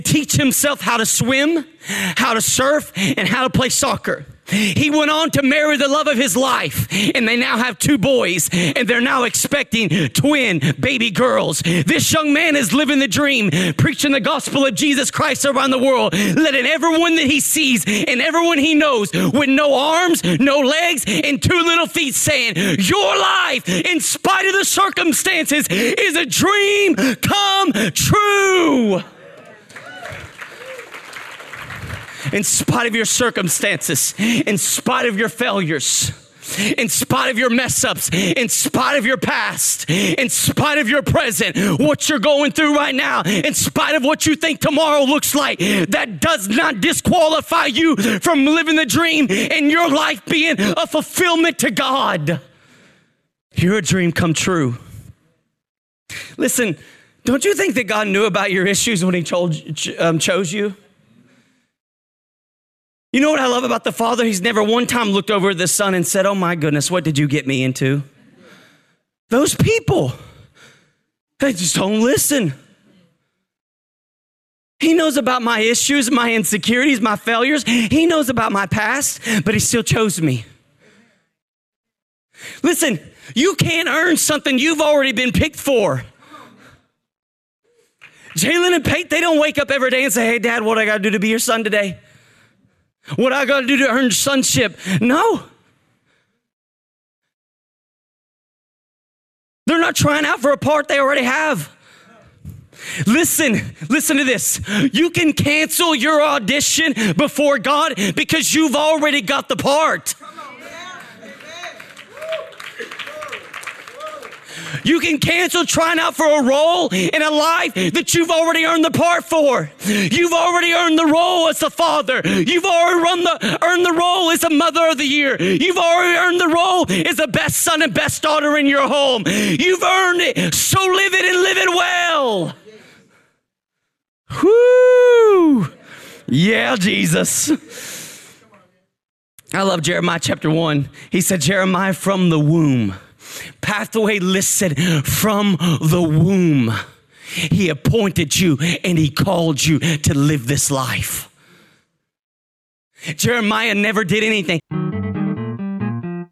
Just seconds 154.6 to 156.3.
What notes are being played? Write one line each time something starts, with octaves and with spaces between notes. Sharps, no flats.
D#3 F#3
G2 A3
A3
D#3 G3 G#3
A3
A#2 A3
G3
A#2 G#3
F3